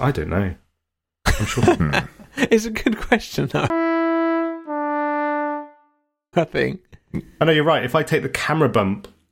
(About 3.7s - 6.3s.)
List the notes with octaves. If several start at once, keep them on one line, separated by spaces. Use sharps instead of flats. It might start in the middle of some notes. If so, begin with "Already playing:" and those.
Already playing: E4
D4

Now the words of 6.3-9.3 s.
I think. I know you're right. If I take the camera bump